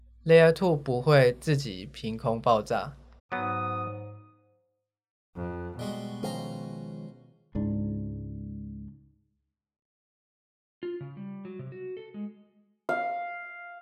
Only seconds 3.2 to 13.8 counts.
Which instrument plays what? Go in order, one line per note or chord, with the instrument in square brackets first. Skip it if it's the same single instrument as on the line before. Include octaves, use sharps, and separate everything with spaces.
[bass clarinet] G#2 [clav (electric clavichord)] F#3 B3 [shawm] D#6
[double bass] F2
[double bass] B2 [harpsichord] G3 G#3 F#4
[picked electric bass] D#3 F3 G#3 [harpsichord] C#4 C5 A#5
[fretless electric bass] C#2 G#2 D4
[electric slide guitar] F4
C#3
G3
F#3
C3
F#4
A4
G#3
[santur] F5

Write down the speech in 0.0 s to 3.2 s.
，Layer Two 不会自己凭空爆炸。